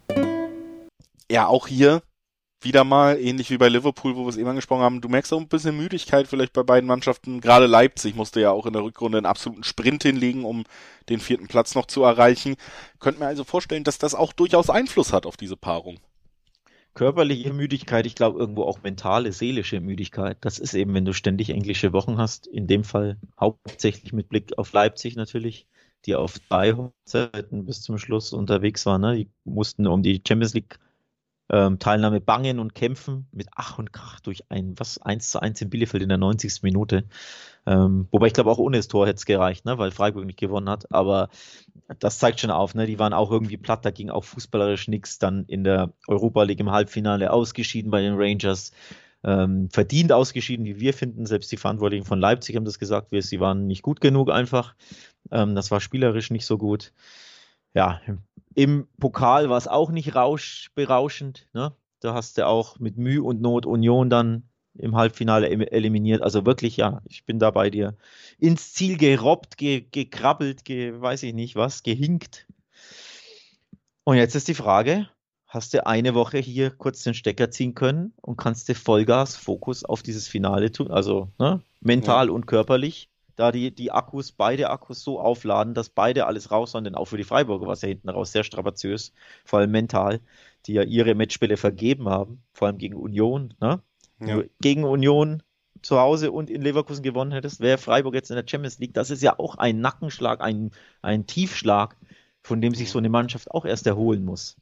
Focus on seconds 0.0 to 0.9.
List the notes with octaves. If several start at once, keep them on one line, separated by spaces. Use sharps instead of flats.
D5
C#4
E4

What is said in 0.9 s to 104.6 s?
ja, auch hier wieder mal, ähnlich wie bei Liverpool, wo wir es eben angesprochen haben, du merkst auch ein bisschen Müdigkeit vielleicht bei beiden Mannschaften. Gerade Leipzig musste ja auch in der Rückrunde einen absoluten Sprint hinlegen, um den vierten Platz noch zu erreichen. Könnt mir also vorstellen, dass das auch durchaus Einfluss hat auf diese Paarung. Körperliche Müdigkeit, ich glaube irgendwo auch mentale, seelische Müdigkeit. Das ist eben, wenn du ständig englische Wochen hast, in dem Fall hauptsächlich mit Blick auf Leipzig natürlich, die auf drei Hochzeiten bis zum Schluss unterwegs waren. Ne? Die mussten um die Champions League ähm, Teilnahme bangen und kämpfen mit Ach und Krach durch ein, was, 1 zu 1 in Bielefeld in der 90. Minute. Ähm, wobei ich glaube auch ohne das Tor hätte es gereicht, ne, weil Freiburg nicht gewonnen hat. Aber das zeigt schon auf, ne, die waren auch irgendwie platt, da ging auch fußballerisch nichts. Dann in der Europa League im Halbfinale ausgeschieden bei den Rangers. ähm, verdient ausgeschieden, wie wir finden. Selbst die Verantwortlichen von Leipzig haben das gesagt, wir, sie waren nicht gut genug einfach. Ähm, das war spielerisch nicht so gut. Ja, im Pokal war es auch nicht rausch, berauschend. Ne? Da hast du auch mit Mühe und Not Union dann im Halbfinale eliminiert. Also wirklich, ja, ich bin da bei dir. Ins Ziel gerobbt, ge gekrabbelt, ge weiß ich nicht was, gehinkt. Und jetzt ist die Frage, hast du eine Woche hier kurz den Stecker ziehen können und kannst du Vollgas, Fokus auf dieses Finale tun, also ne, mental ja. und körperlich, da die, die Akkus, beide Akkus so aufladen, dass beide alles raushauen, denn auch für die Freiburger war es ja hinten raus sehr strapaziös, vor allem mental, die ja ihre Matchspiele vergeben haben, vor allem gegen Union, ne? Ja. Gegen Union zu Hause und in Leverkusen gewonnen hättest, wäre Freiburg jetzt in der Champions League. Das ist ja auch ein Nackenschlag, ein, ein Tiefschlag von dem sich so eine Mannschaft auch erst erholen muss.